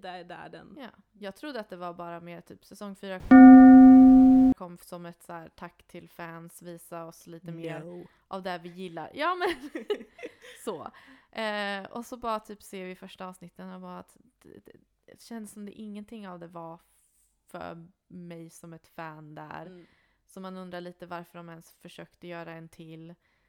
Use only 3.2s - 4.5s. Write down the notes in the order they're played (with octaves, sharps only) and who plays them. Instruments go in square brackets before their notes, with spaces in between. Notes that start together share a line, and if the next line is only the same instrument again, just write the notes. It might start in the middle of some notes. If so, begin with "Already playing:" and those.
[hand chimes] C4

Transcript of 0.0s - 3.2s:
där är där den Ja, jag trodde att det var bara mer typ säsong fyra